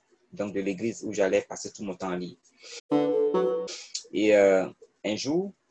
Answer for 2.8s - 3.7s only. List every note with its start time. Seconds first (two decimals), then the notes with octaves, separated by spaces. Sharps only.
2.91 D3 B4
3.12 A4
3.34 F#3 B4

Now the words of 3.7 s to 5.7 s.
Et euh, un jour,